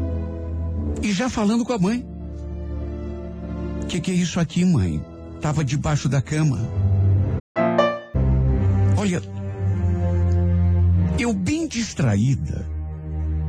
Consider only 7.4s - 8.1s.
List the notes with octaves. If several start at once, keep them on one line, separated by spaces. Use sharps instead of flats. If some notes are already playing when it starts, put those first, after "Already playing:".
A#2 F3 E5
D5